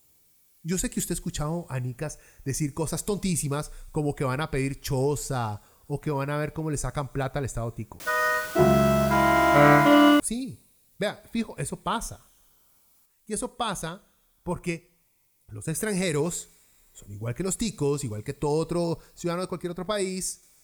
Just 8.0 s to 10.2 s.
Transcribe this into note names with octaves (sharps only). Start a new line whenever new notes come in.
B4 D#5
C#2 F#3 F4 E5
G#3 E4 F5
D3
D4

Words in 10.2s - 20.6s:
Sí, vea, fijo, eso pasa. Y eso pasa porque los extranjeros igual que los ticos, igual que todo otro ciudadano de cualquier otro país,